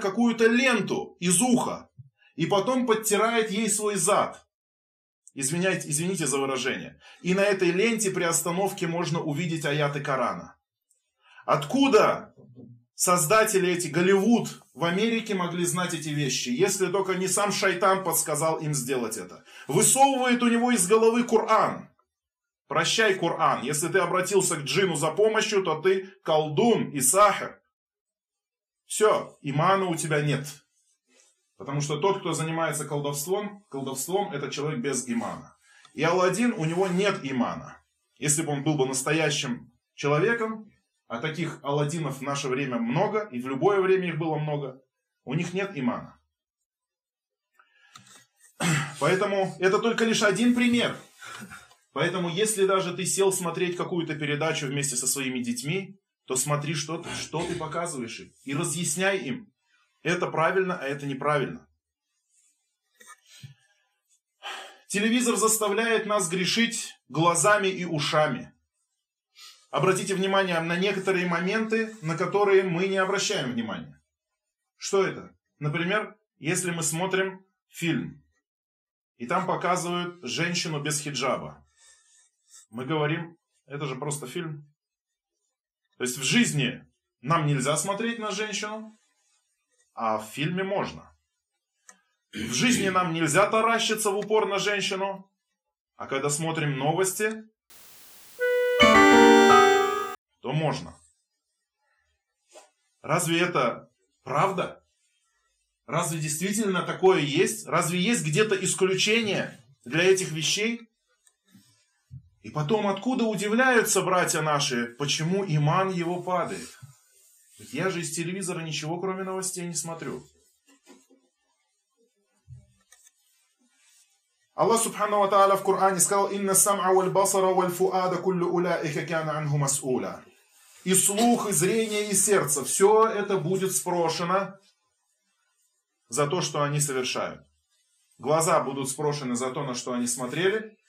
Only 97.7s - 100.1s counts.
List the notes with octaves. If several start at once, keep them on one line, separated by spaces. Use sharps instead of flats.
B4
A3 D5 C#7 F#7
D4 G4 B6
A#3 A#4
G#4 F#5 D#6 E6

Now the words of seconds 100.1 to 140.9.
то можно. Разве это правда? Разве действительно такое есть? Разве есть где-то исключение для этих вещей? И потом, откуда удивляются братья наши, почему иман его падает? Ведь я же из телевизора ничего, кроме новостей, не смотрю. Аллах Субхану Ва Тааля в Коране сказал, «Инна сам'a валь басара валь фуада куллю уляика кяна анху мас'уля». И слух, и зрение, и сердце, все это будет спрошено за то, что они совершают. Глаза будут спрошены за то, на что они смотрели.